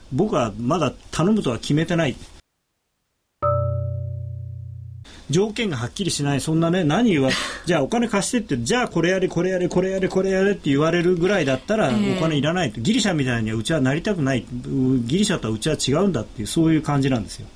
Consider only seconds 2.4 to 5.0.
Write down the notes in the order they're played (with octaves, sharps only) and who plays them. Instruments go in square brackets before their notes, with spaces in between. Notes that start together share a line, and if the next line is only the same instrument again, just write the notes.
[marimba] F#2 B2 D5 D#6 E6